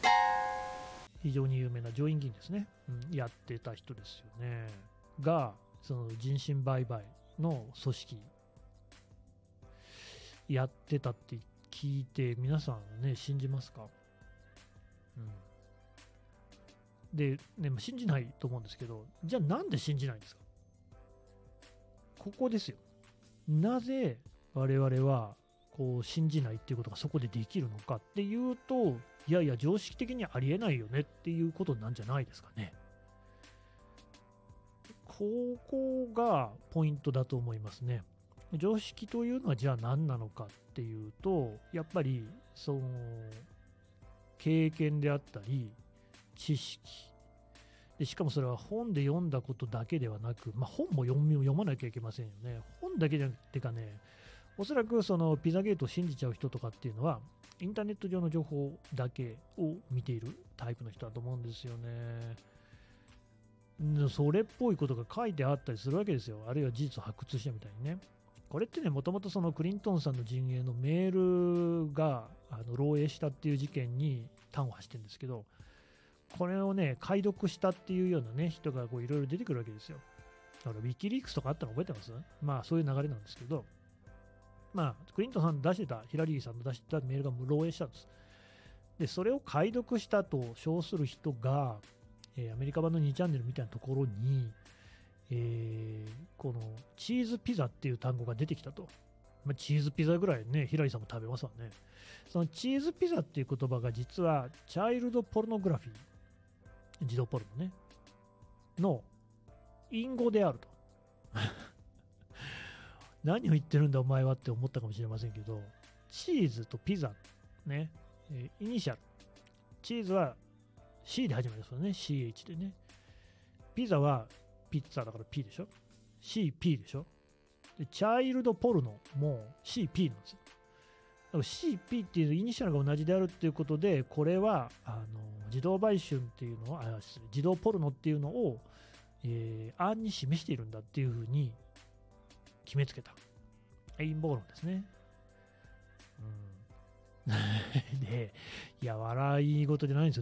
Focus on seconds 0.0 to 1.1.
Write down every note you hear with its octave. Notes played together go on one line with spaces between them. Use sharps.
C5 F#5 G#5 A#5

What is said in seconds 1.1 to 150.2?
非常に有名な上院議員ですね、うん、やってた人ですよね。が、その人身売買の組織、やってたって聞いて、皆さんね、信じますか？うん。で、ね、信じないと思うんですけど、じゃあなんで信じないんですか？ここですよ。なぜ我々はこう信じないっていうことがそこでできるのかっていうと、いやいや、常識的にありえないよねっていうことなんじゃないですかね。ここがポイントだと思いますね。常識というのはじゃあ何なのかっていうと、やっぱりその経験であったり、知識で、しかもそれは本で読んだことだけではなく、まあ、本も読み読まなきゃいけませんよね。本だけじゃなくてかね、おそらくそのピザゲートを信じちゃう人とかっていうのは、インターネット上の情報だけを見ているタイプの人だと思うんですよね。それっぽいことが書いてあったりするわけですよ。あるいは事実を発掘したみたいにね。これってね、もともとそのクリントンさんの陣営のメールがあの漏洩したっていう事件に端を発してるんですけど、これをね、解読したっていうようなね、人がいろいろ出てくるわけですよ。だから、ウィキリークスとかあったの覚えてます？まあ、そういう流れなんですけど、まあ、クリントンさん出してた、ヒラリーさんの出してたメールが漏洩したんです。で、それを解読したと称する人が、えー、アメリカ版の2チャンネルみたいなところに、えー、このチーズピザっていう単語が出てきたと。まあ、チーズピザぐらいね、ヒラリーさんも食べますわね。そのチーズピザっていう言葉が実は、チャイルドポルノグラフィー、児童ポルノね、の隠語であると。何を言ってるんだお前はって思ったかもしれませんけど、チーズとピザ、ね、え、イニシャル。チーズは C で始まりますよね。CH でね。ピザは ピッツァだから P でしょ。CP でしょ。で、チャイルドポルノも CP なんですよ。CP っていうイニシャルが同じであるっていうことで、これはあの自動売春っていうのを、あ自動ポルノっていうのを、えー、案に示しているんだっていうふうに決めつけた。陰謀論ですね。うん、 で、いや、笑い事じゃないんですよ。